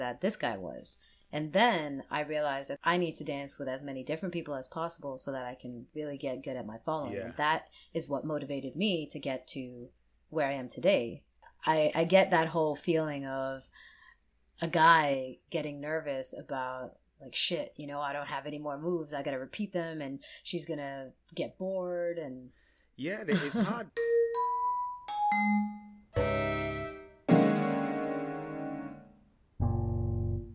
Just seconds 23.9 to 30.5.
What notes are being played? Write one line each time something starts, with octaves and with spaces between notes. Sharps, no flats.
A#4
B5
G#5
G#3
C#2 G#2 D#4 G4 B4 C#5 E5
D3 D#3 G#3 A#3 C#4
F#1 A#2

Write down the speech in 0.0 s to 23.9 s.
that this guy was. And then I realized I need to dance with as many different people as possible so that I can really get good at my following. Yeah. And that is what motivated me to get to where I am today I, I get that whole feeling of a guy getting nervous about like shit, you know, I don't have any more moves. I got to repeat them, and she's gonna get bored. And yeah, it's hard.